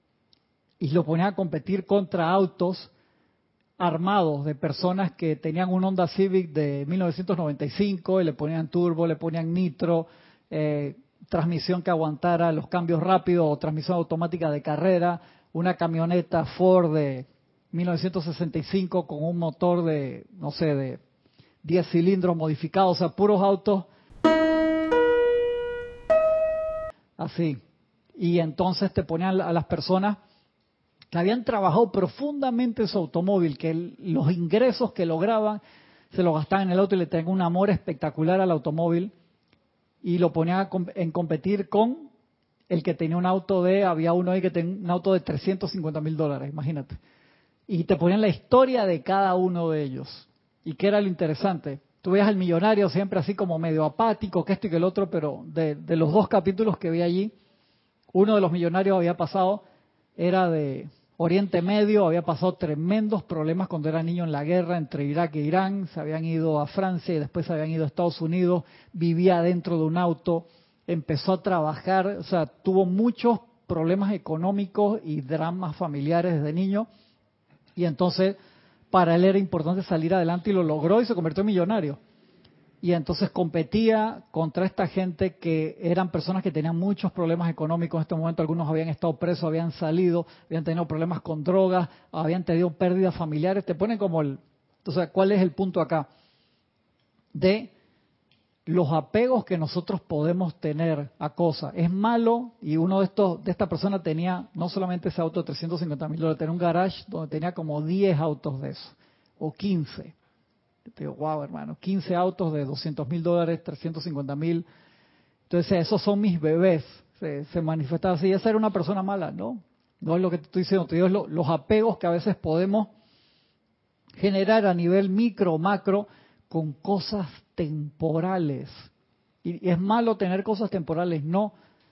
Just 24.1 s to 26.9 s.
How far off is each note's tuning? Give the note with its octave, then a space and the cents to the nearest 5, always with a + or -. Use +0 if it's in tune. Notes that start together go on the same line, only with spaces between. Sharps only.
D#4 +40
B4 -45
D#5 +35